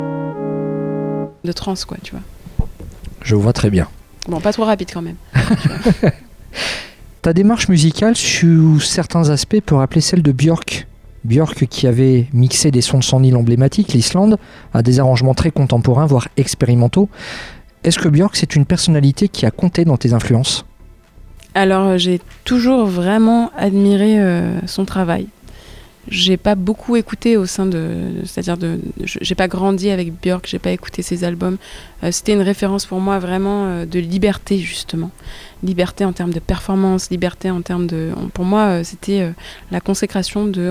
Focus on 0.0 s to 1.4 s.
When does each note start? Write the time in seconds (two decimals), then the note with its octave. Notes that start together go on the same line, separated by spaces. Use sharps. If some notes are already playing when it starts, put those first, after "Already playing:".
Already playing: D#3 C#4 A#4
0.31 D#3 G#3 C#4 G#4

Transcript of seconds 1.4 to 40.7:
de trance, quoi, tu vois. Je vois très bien. Bon, pas trop rapide quand même. Ta démarche musicale, sous certains aspects, peut rappeler celle de Björk. Björk qui avait mixé des sons de son île emblématique, l'Islande, à des arrangements très contemporains, voire expérimentaux. Est-ce que Björk, c'est une personnalité qui a compté dans tes influences? Alors, euh, j'ai toujours vraiment admiré euh, son travail. J'ai pas beaucoup écouté au sein de. C'est-à-dire, de, j'ai pas grandi avec Björk, j'ai pas écouté ses albums. Euh, C'était une référence pour moi vraiment euh, de liberté, justement. Liberté en termes de performance, liberté en termes de. Pour moi, euh, c'était la consécration de.